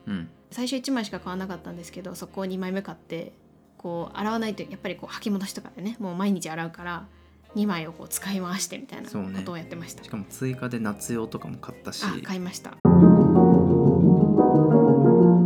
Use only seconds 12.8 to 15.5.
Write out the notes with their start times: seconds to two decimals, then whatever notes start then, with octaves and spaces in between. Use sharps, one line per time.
12.85 F2
13.02 C#3 F3 G#3 D#4
13.18 F2
13.35 F3 A#3 C#4 F#4
13.52 F2
13.69 C#3 F3 A#3
13.85 F2
14.02 D#3 F#3
14.20 G#3
14.36 B3 D#4 F#4
14.54 D#3
14.71 A#3 C#4
14.86 C#3
15.04 F3 A#3
15.20 F3